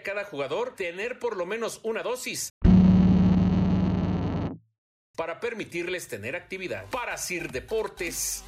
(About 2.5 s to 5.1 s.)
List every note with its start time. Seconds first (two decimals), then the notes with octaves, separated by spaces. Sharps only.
2.65 G#1 E2 A2 F#3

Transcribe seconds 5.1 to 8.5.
para permitirles tener actividad. Para Sir Deportes,